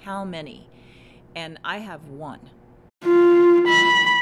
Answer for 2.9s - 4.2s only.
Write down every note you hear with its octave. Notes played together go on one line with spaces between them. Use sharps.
F4
B5